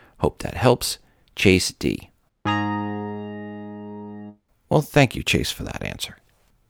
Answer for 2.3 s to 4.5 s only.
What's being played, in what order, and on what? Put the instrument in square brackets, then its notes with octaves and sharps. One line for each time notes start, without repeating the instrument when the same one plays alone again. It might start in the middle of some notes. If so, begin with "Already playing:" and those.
[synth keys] G#2 G#4 A#5